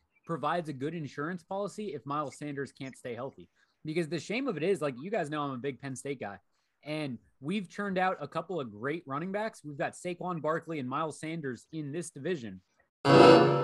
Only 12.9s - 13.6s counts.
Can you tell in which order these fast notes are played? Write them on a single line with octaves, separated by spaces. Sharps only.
C#3 E2 G2 A#2 E3